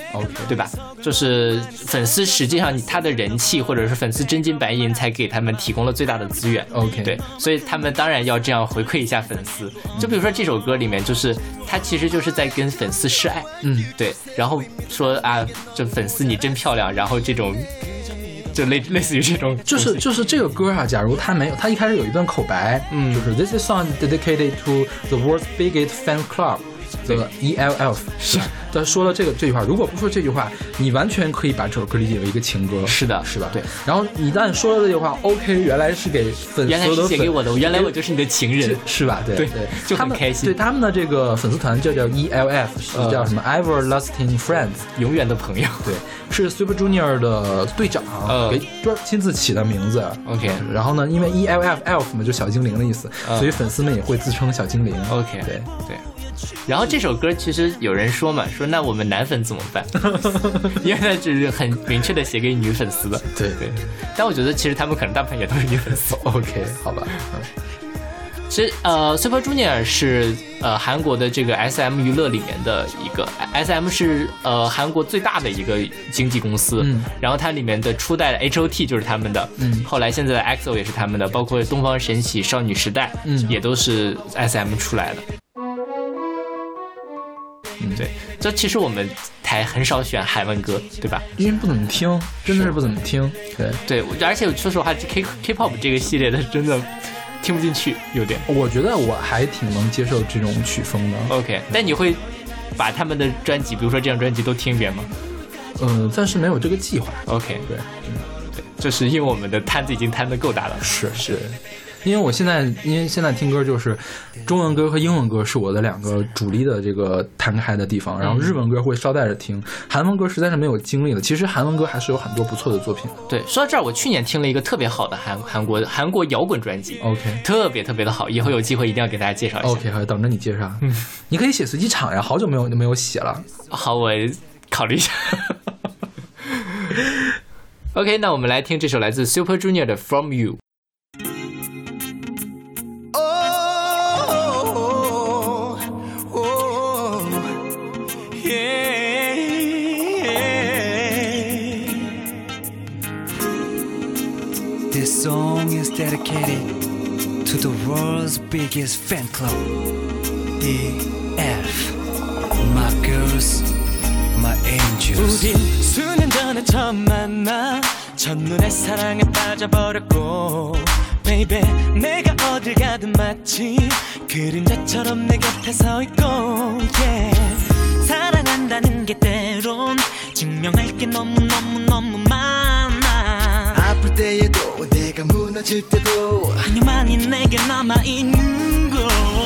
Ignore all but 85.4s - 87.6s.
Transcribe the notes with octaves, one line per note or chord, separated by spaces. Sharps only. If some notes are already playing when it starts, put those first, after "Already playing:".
B3 C#6
B4
C#4
B4
E4 C#6
B4
C#6
F#4 C#6
B4
D4
C#6
C#6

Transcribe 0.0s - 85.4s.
OK，对吧？就是粉丝实际上他的人气或者是粉丝真金白银才给他们提供了最大的资源。OK，对，所以他们当然要这样回馈一下粉丝。就比如说这首歌里面，就是他其实就是在跟粉丝示爱。嗯，对，然后说啊，这粉丝你真漂亮，然后这种。就类类似于这种，就是就是这个歌啊，假如他没有，他一开始有一段口白，嗯，就是 This is song dedicated to the world's biggest fan club，的 ELF 是吧？他说了这个这句话，如果不说这句话，你完全可以把这首歌理解为一个情歌。是的，是吧？对。然后一旦说了这句话，OK，原来是给粉原来是所有的粉写给我的，原来我就是你的情人，是吧？对对对，就他们很开心对他们的这个粉丝团就叫 ELF，是呃叫什么 Everlasting Friends。永远的朋友。对，是 Super Junior 的队长嗯给专亲自起的名字。OK 然后呢，因为 E L F elf 嘛，就小精灵的意思，嗯所以粉丝们也会自称小精灵。OK，对对。然后这首歌其实有人说嘛，说那我们男粉怎么办？因为那只是很明确的写给女粉丝的。对对。但我觉得其实他们可能大部分也都是女粉丝。OK，好吧。嗯 其实呃，Super Junior 是呃韩国的这个 SM 娱乐里面的一个，SM 是呃韩国最大的一个 经纪公司。嗯。然后它里面的初代的 H.O.T 就是他们的，嗯后来现在的 EXO 也是他们的，包括东方神起、少女时代，嗯也都是 SM 出来的。